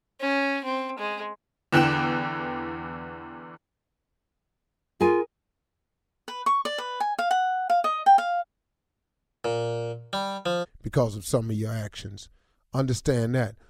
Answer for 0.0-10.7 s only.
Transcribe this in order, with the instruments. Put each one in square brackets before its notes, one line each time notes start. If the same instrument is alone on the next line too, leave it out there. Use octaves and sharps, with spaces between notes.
[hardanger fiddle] C#4
C4
G#3
[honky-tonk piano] E2 D3 E3 G5 F#6 E7
[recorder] F4 [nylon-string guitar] G#4 A#4 G#5
[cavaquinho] B4
C#6
D5
B4
G#5
F5
F#5
F5
D#5
G5
F5
[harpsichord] A#2
G3
F3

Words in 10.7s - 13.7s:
because of some of your actions. Understand that,